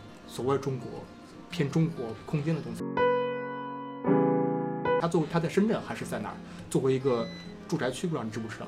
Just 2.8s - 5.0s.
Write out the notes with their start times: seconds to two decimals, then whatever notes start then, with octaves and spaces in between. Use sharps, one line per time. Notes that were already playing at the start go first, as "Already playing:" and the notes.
Already playing: C#3 F#3 A#3
2.97 B4
4.04 C#3 E3 G3 B3
4.85 B4